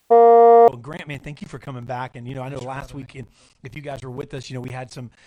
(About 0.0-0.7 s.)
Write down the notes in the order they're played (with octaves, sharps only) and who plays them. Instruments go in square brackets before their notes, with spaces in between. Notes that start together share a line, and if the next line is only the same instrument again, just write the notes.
[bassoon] A#3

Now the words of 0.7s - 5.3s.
And Grant, man, thank you for coming back. And you know, I know last week, and if you guys were with us, you know, we had some